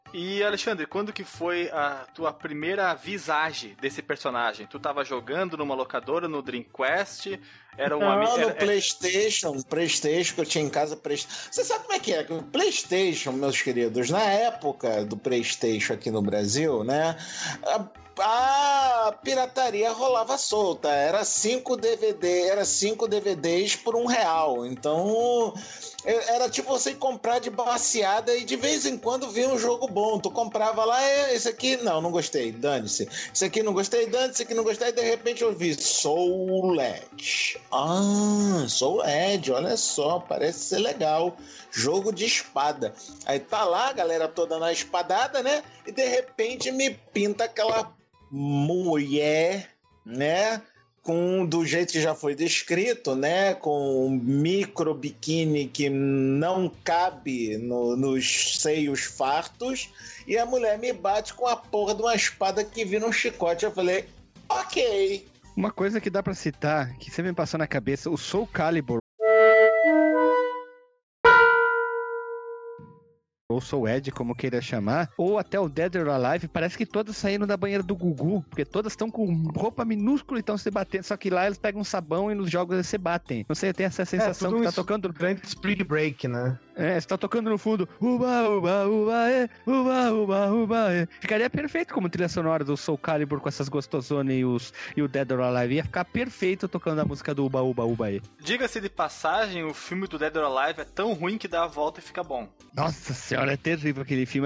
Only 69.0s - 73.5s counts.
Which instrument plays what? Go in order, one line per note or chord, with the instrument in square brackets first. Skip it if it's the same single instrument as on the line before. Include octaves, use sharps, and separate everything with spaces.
[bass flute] A4 [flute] E5
[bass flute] D#4
[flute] B4
[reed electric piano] A#4 B5 F6 F#6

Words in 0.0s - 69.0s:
E Alexandre, quando que foi a tua primeira visagem desse personagem? Tu tava jogando numa locadora no Dreamcast? Era um Não, amigo. Era, PlayStation, PlayStation que eu tinha em casa. Você sabe como é que é? O PlayStation, meus queridos, na época do PlayStation aqui no Brasil, né? A, pirataria rolava solta. Era cinco DVD, era cinco DVDs por um real. Então era tipo você comprar de baseada e de vez em quando vinha um jogo bom. Tu comprava lá, é, esse aqui, não, não gostei, dane-se. Esse aqui não gostei, dane-se, esse aqui não gostei, e de repente eu vi Soul Edge. Ah, Soul Edge, olha só, parece ser legal. Jogo de espada. Aí tá lá, a galera toda na espadada, né? E de repente me pinta aquela mulher, né? Com, do jeito que já foi descrito, né? Com um micro biquíni que não cabe no- nos seios fartos. E a mulher me bate com a porra de uma espada que vira um chicote. Eu falei, ok. Uma coisa que dá pra citar, que sempre me passou na cabeça, o Soul Calibur,